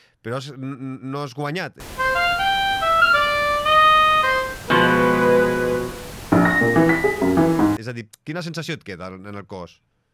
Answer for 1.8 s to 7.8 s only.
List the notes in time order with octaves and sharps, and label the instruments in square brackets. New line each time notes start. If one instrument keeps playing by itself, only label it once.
[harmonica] C5
F5
G5
E5
F6
D5
D#5
C5
[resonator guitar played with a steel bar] B2 F3 [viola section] G#3 B4
[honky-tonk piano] A#1
A#6
A#2
E3
B6
G#4
F#2
E3
G#2